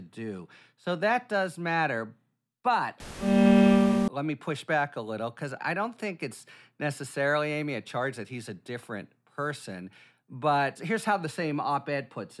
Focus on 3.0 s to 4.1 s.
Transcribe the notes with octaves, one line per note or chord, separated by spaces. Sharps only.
G3 A#3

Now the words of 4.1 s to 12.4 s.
let me push back a little because I don't think it's necessarily, Amy, a charge that he's a different person. But here's how the same op ed puts